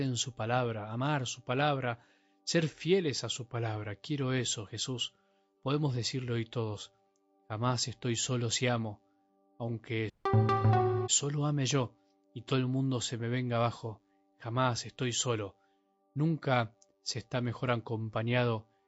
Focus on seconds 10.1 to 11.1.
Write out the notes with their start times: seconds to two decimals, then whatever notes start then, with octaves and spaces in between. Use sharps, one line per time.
10.25 G4
10.33 A2
10.49 G4
10.64 A2
10.73 F#4